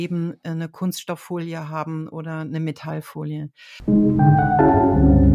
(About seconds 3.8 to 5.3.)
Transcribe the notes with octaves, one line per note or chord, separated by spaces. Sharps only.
C3 G#3 D#4
G#2 D3 G5
F#5
C#4 E4 F#4 G#4 F5 A5
G2 C#4
C#2 G2 D3 G3 C4 C#4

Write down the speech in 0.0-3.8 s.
eben eine Kunststofffolie haben oder eine Metallfolie.